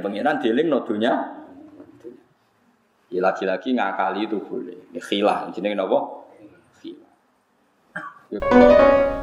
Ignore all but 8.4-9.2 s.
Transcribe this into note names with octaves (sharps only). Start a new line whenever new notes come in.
C#5
B3
D5
D#5
C#4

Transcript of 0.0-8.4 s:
pengiran, dieling nodunya. Ya lagi-lagi ngakali itu boleh, ya khilah, jenenge nopo? Khilah. Ya